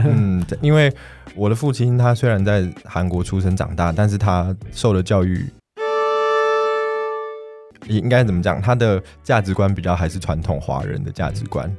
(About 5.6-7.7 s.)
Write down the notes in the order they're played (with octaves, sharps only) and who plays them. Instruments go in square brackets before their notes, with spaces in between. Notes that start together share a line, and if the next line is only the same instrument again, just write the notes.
[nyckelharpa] A4 D5